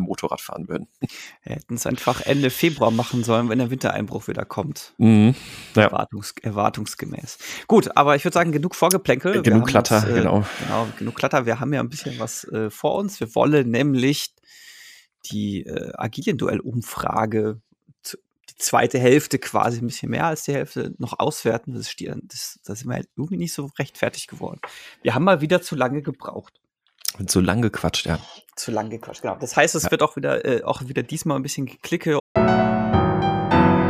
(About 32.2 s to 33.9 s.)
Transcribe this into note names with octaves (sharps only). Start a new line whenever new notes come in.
B1 A2 F#3 A3 E5
F#5
E5
A1 G2 D#3 F#3 G5
G5
G1 F#2 E3 B3 A5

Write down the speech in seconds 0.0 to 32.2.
Motorrad fahren würden. Wir hätten es einfach Ende Februar machen sollen, wenn der Wintereinbruch wieder kommt. Mhm. Ja. Erwartungs erwartungsgemäß. Gut, aber ich würde sagen, genug Vorgeplänkel. Genug Klatter, uns, äh, genau. Genau, genug Klatter. Wir haben ja ein bisschen was äh, vor uns. Wir wollen nämlich die äh, agilen Duell-Umfrage, zu- die zweite Hälfte quasi, ein bisschen mehr als die Hälfte, noch auswerten. Das, das, da sind wir halt irgendwie nicht so recht fertig geworden. Wir haben mal wieder zu lange gebraucht. Und so lang gequatscht, ja. Zu lange gequatscht, genau. Das heißt, es Ja. wird auch wieder, äh, auch wieder diesmal ein bisschen Geklicke